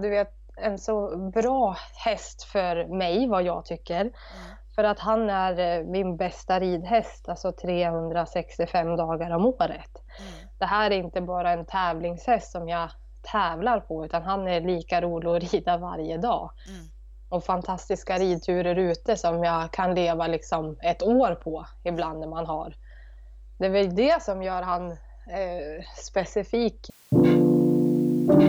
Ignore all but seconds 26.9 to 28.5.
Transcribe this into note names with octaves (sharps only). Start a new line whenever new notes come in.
D3 F3 B3
D#3 G3 D4 F4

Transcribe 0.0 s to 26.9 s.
du vet, en så bra häst för mig, vad jag tycker. Mm. För att han är eh, min bästa ridhäst, alltså 365 dagar om året. Mm. Det här är inte bara en tävlingshäst som jag tävlar på, utan han är lika rolig att rida varje dag. Mm. Och fantastiska ridturer ute som jag kan leva liksom ett år på ibland när man har. Det är väl det som gör han eh, specifik